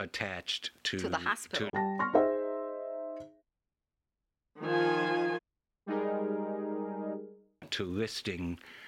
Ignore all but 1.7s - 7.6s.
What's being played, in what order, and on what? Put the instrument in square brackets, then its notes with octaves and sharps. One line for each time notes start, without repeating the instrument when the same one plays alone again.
[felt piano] G3 A5 A#6
C6 C#6 F6 A#6
D#4 G#4 C5 E5
[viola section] D#3 F3 F4 G#5
[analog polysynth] G3 G#3 D#4 G#4 A#4